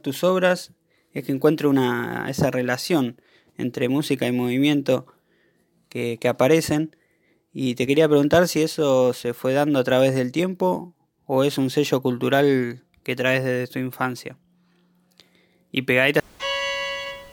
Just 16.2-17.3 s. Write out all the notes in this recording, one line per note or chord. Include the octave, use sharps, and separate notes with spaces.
C#5 B5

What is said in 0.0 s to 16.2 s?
tus obras es que encuentro una, esa relación entre música y movimiento que, que aparecen y te quería preguntar si eso se fue dando a través del tiempo o es un sello cultural que traes desde tu infancia. Y pegadita